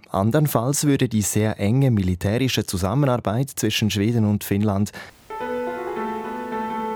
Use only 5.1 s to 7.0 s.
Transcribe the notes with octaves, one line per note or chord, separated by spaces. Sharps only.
A4
B3 B4
F4
F#4
G#4
A3 A4
B3 B4
A3 A4
A3 A4